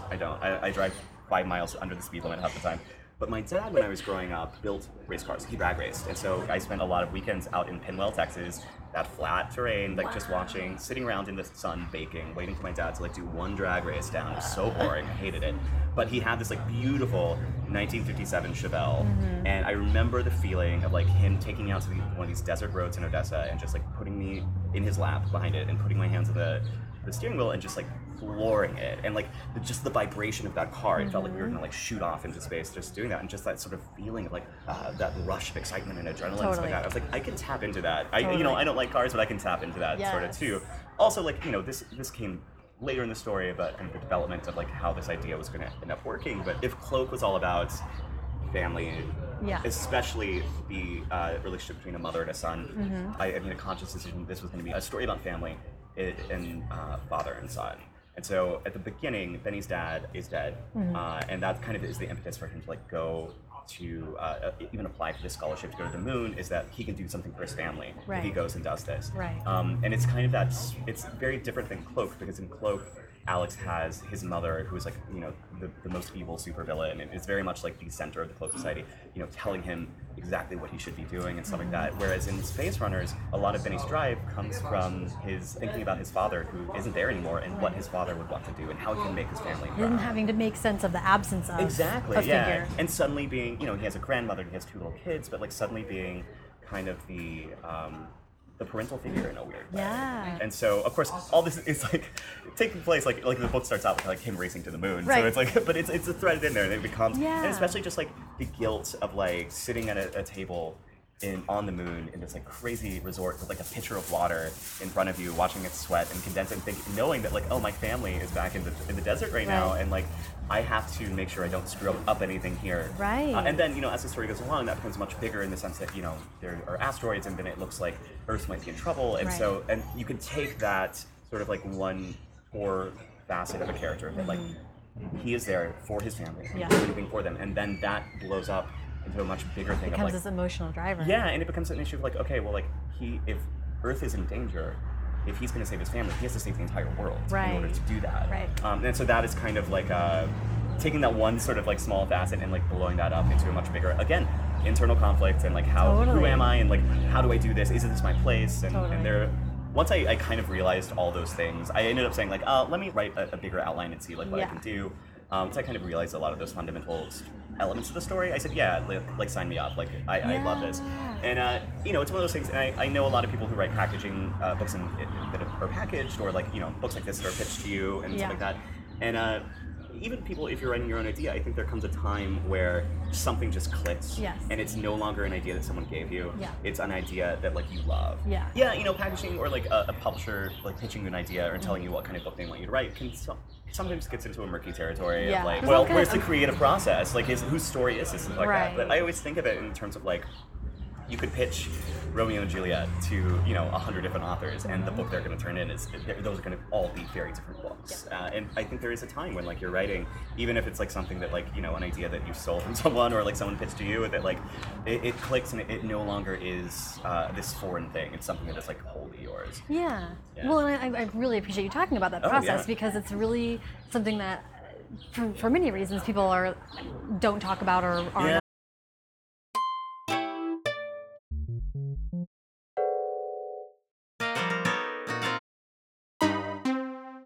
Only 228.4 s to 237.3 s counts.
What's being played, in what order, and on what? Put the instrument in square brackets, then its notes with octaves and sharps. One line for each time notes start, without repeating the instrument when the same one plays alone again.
[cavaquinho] C6
[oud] E4 G4 C#5
D5
[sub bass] D2
A#2
F#1
C#3
G#1
F3
[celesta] G#4 A4 B4 C5 D5 F#5
[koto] A#3 D#5 F5 G5
F3 G3 A#3 A#4 C5 F#5
A#4
B3 D#4 G4 A4 A#4 C#5
A#2 D#4 F#4
C4 F4 A#4 F5 F#5
[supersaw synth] G2 D#4 B5
C4